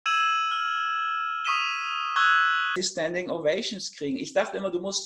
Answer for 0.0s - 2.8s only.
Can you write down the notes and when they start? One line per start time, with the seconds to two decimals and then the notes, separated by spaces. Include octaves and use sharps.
0.06 E6 G#6 D#7 E7 F#7
0.51 F6
1.45 C#6 D#6 B6 D#7 E7 G7
2.16 C#6 E6 F#6 G#6 G7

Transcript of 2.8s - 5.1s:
sie Standing Ovations kriegen. Ich dachte immer, du musst